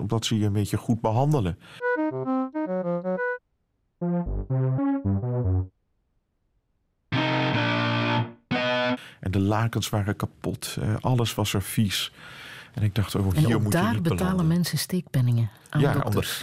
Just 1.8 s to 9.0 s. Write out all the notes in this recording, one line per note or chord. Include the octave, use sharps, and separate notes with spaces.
B4
D#4
C3
C4
D#4
F#3
F3
F#3
B4
F3
G1
C3
C#4
G2
B2
F#2
C3 D#4
A#2 D4
B3 D#5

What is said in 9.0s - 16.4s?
En de lakens waren kapot. Uh, alles was er vies. En ik dacht, oh, hier moet daar je niet betalen mensen steekpenningen aan ja, omdat,